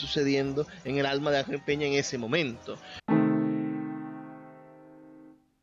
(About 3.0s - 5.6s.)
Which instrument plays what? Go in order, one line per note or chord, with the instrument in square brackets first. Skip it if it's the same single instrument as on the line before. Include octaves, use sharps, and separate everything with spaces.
[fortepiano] C3 D#3 A3